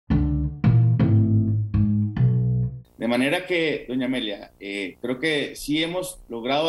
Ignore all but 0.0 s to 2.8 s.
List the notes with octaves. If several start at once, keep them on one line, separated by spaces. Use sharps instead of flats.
C#2 D3
A#2 E3
G#1 A2
G#2
B1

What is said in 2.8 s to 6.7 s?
De manera que, doña Amelia, eh, creo que sí hemos logrado